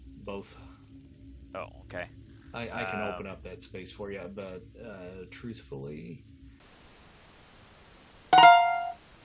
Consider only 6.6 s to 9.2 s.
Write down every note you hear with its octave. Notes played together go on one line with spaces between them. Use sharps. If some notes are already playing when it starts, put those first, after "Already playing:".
F5 F#5 A#5